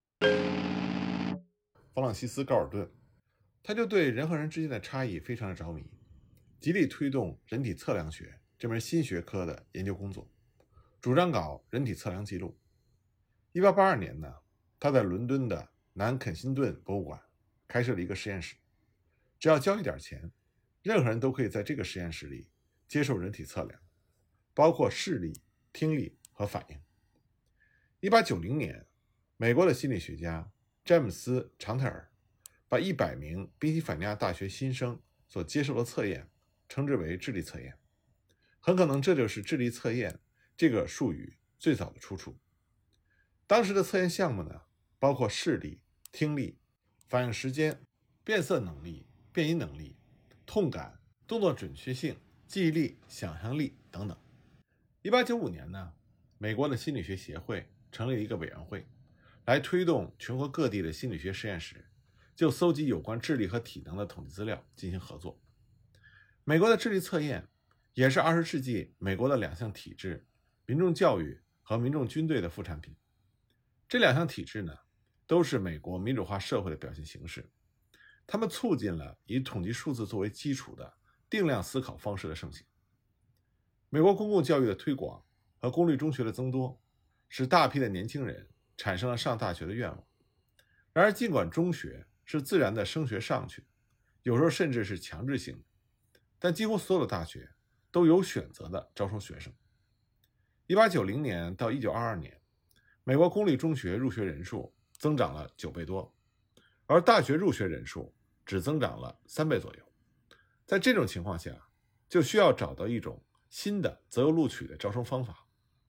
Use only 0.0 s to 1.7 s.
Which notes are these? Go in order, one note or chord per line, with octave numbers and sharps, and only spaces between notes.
F#2 D3 G#4 C5